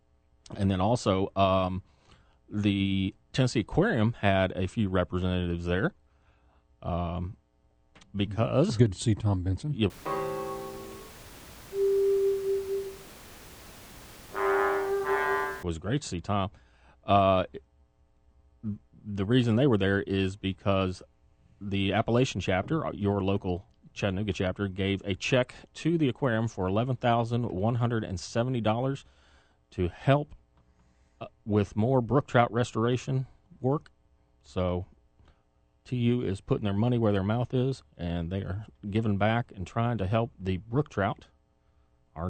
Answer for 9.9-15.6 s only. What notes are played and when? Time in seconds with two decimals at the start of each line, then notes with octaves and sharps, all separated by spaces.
10.05 A2 D#3 G4 C5 C#5
11.72 G4
14.33 E2 G#2 G4
15.02 B1 D3